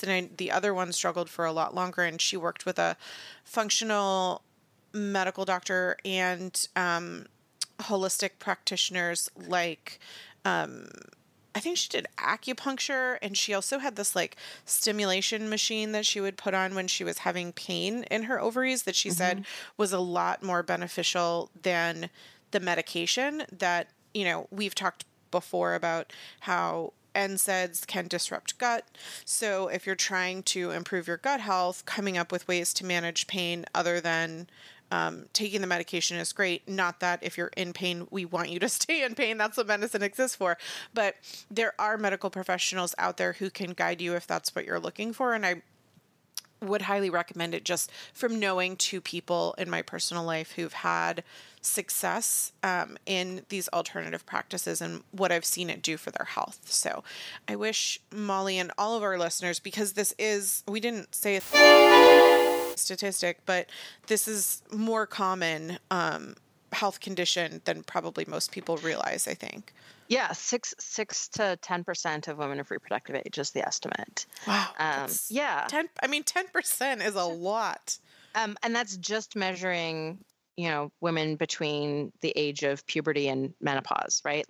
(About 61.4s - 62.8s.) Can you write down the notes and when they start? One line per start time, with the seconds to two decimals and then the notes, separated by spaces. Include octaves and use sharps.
61.54 D4 F4 G#4 D5
61.90 B4